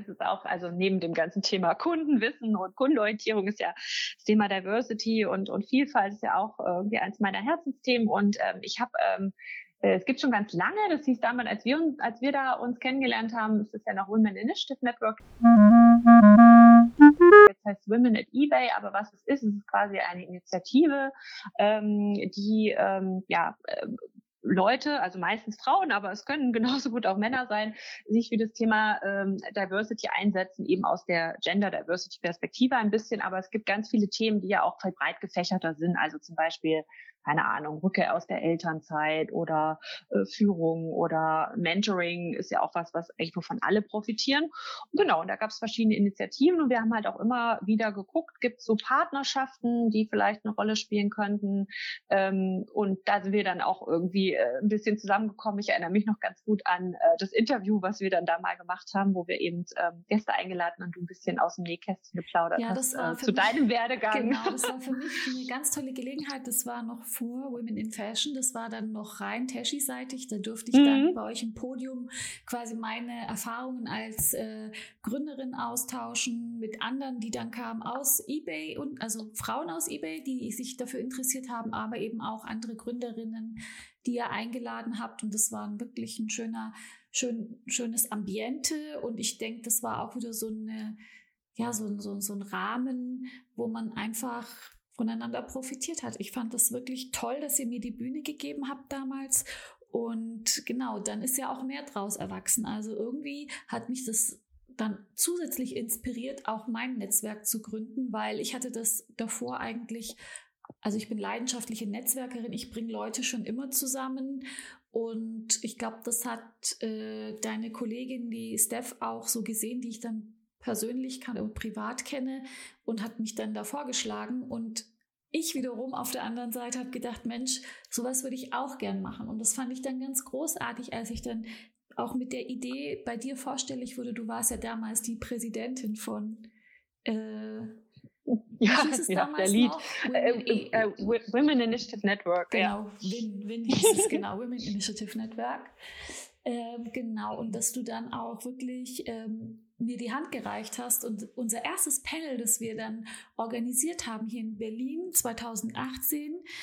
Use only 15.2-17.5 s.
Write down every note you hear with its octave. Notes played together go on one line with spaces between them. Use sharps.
A#3
G#3
A#3
A#3
G#3
A#3
D4
F4
G#4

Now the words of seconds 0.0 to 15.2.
Das ist auch, also neben dem ganzen Thema Kundenwissen und Kundenorientierung ist ja das Thema Diversity und, und Vielfalt ist ja auch irgendwie eins meiner Herzensthemen. Und ähm, ich habe ähm, äh, es gibt schon ganz lange, das hieß damals, als wir uns, als wir da uns kennengelernt haben, ist es ja noch Women Initiative Network,